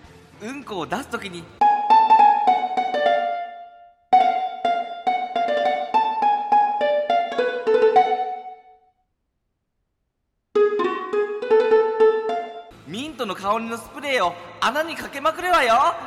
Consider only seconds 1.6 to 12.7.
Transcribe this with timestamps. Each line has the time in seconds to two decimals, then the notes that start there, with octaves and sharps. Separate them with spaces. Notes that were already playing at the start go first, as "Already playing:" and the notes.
1.61 G#5
1.90 A5
2.10 A5
2.19 G#5
2.47 F#5
2.77 F#5
2.94 D5
3.06 F5
4.13 F#5
4.20 F5
4.65 F5
5.07 F#5
5.36 F5
5.48 D5
5.57 F5
5.65 F#5
5.94 A5
6.22 G#5
6.52 G#5
6.81 D5
7.10 F5
7.32 C#5
7.38 B4
7.67 A4
7.74 B4
7.82 A4
7.96 F#5
10.55 G#4
10.79 F4
10.84 F#4
11.13 G#4
11.42 B4
11.51 A4
11.60 B4
11.71 A4
12.00 A4
12.29 F5